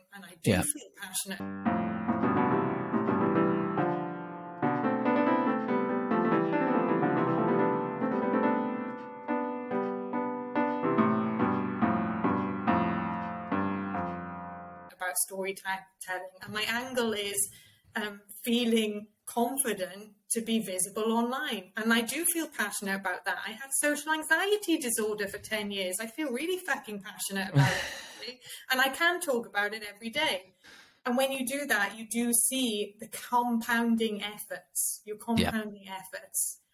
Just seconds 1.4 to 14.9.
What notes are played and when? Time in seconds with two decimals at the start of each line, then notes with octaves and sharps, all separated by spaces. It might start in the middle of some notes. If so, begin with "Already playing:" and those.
Already playing: G2
1.66 F2 A2
2.08 F2 A2
2.23 G2 B2
2.36 B2 D3
2.51 C3 E3
2.93 A2 C3
3.08 G2 B2
3.21 E3 G3
3.35 E3 G3
3.77 D3 F3
4.62 B2 D3
4.83 A3 C4
5.05 B3 D4
5.15 B3 D4
5.26 C4 E4
5.47 A3 C4
5.68 G3 B3
5.89 G3 B3
6.11 F3 A3
6.25 A3
6.31 E3 G3
6.53 D4
6.60 C4
6.67 B3
6.74 F3 A3
6.88 E3 G3
7.02 D3 F3
7.16 C3 E3
7.27 E3 G3
7.38 F3 A3
7.48 G3 B3
7.58 B3 D4
8.01 A3 C4
8.11 G3 B3
8.22 G3 B3
8.33 A3 C4
8.43 B3 D4
9.28 B3 D4
9.71 G3 B3
10.13 B3 D4
10.55 B3 D4
10.83 C3 E3
10.97 A2 C3
11.39 G2 B2
11.82 F2 A2
12.24 G2 B2
12.67 F2 A2
13.52 G2
13.94 F2